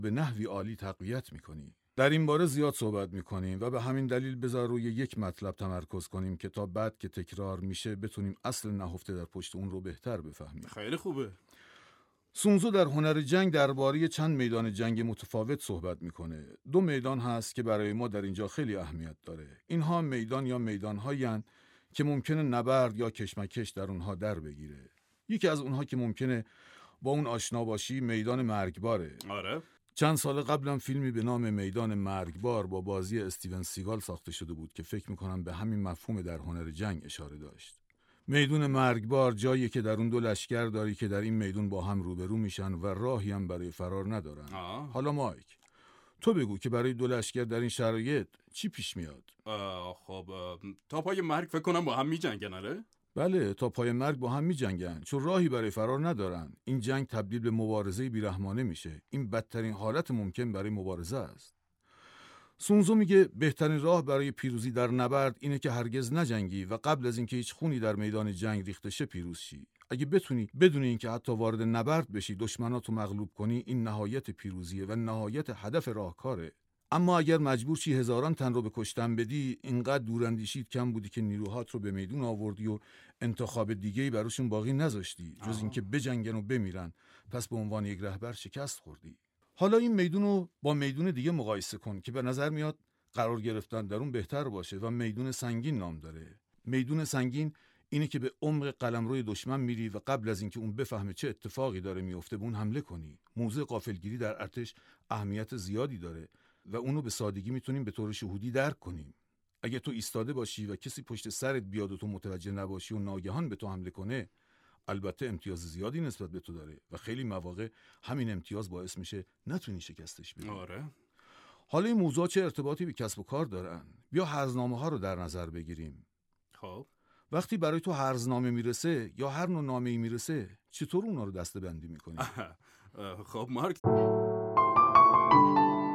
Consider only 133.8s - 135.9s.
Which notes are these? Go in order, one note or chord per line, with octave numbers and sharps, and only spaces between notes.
A2 F#3 A3
C6
D6
C#6
C6
D3 G3 B5
A5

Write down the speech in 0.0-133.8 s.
به نحوی عالی تقویت می‌کنی. در این باره زیاد صحبت می‌کنیم و به همین دلیل بذار روی یک مطلب تمرکز کنیم که تا بعد که تکرار میشه بتونیم اصل نهفته در پشت اون رو بهتر بفهمیم. خیلی خوبه. سونزو در هنر جنگ درباره چند میدان جنگ متفاوت صحبت می‌کنه. دو میدان هست که برای ما در اینجا خیلی اهمیت داره. اینها میدان یا میدان که ممکنه نبرد یا کشمکش در اونها در بگیره. یکی از اونها که ممکنه با اون آشنا باشی میدان مرگباره. آره. چند سال قبلم فیلمی به نام میدان مرگبار با بازی استیون سیگال ساخته شده بود که فکر می‌کنم به همین مفهوم در هنر جنگ اشاره داشت. میدون مرگبار جایی که در اون دو لشکر داری که در این میدون با هم روبرو میشن و راهی هم برای فرار ندارن. حالا مایک تو بگو که برای دو لشکر در این شرایط چی پیش میاد؟ خب تا پای مرگ فکر کنم با هم میجنگن آره؟ بله تا پای مرگ با هم میجنگن چون راهی برای فرار ندارن. این جنگ تبدیل به مبارزه بیرحمانه میشه. این بدترین حالت ممکن برای مبارزه است. سونزو میگه بهترین راه برای پیروزی در نبرد اینه که هرگز نجنگی و قبل از اینکه هیچ خونی در میدان جنگ ریخته شه پیروز شی. اگه بتونی بدون اینکه حتی وارد نبرد بشی دشمناتو مغلوب کنی این نهایت پیروزیه و نهایت هدف راهکاره. اما اگر مجبور شی هزاران تن رو به کشتن بدی اینقدر دوراندیشید کم بودی که نیروهات رو به میدون آوردی و انتخاب دیگه براشون باقی نذاشتی جز اینکه بجنگن و بمیرن. پس به عنوان یک رهبر شکست خوردی. حالا این میدون رو با میدون دیگه مقایسه کن که به نظر میاد قرار گرفتن در اون بهتر باشه و میدون سنگین نام داره. میدون سنگین اینه که به عمق قلمروی دشمن میری و قبل از اینکه اون بفهمه چه اتفاقی داره میفته به اون حمله کنی. موضوع قافلگیری در ارتش اهمیت زیادی داره و اونو به سادگی می‌تونیم به طور شهودی درک کنیم. اگه تو ایستاده باشی و کسی پشت سرت بیاد و تو متوجه نباشی و ناگهان به تو حمله کنه البته امتیاز زیادی نسبت به تو داره و خیلی مواقع همین امتیاز باعث میشه نتونی شکستش بدی آره. حالا این موضوع چه ارتباطی به کسب و کار دارن؟ بیا هرزنامه ها رو در نظر بگیریم. خب. وقتی برای تو هرزنامه می‌رسه یا هر نوع نامه ای می‌رسه چطور اونا رو دسته بندی می‌کنی؟ خب مارک